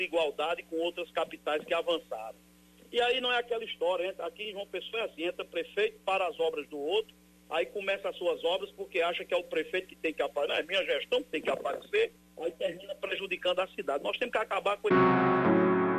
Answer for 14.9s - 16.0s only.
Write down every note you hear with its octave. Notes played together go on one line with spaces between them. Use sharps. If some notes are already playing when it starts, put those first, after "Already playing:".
Already playing: C#2 C3 F#3 C#4 F#4
A2 F#3 C#4 E4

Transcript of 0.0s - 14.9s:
igualdade com outras capitais que avançaram. E aí não é aquela história, entra, aqui em João Pessoa é assim, entra prefeito para as obras do outro, aí começa as suas obras porque acha que é o prefeito que tem que aparecer, não, é minha gestão que tem que aparecer, aí termina prejudicando a cidade. Nós temos que acabar com